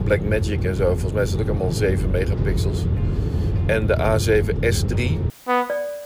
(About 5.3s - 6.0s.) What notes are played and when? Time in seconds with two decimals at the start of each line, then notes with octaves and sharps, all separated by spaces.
5.47 B3
5.70 D5